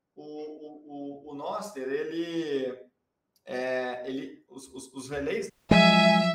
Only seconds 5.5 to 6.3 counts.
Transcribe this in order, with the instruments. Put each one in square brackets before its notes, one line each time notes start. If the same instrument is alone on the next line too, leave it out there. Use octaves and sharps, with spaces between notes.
[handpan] F3 F#3 [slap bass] G#3 [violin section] E5 [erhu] G#5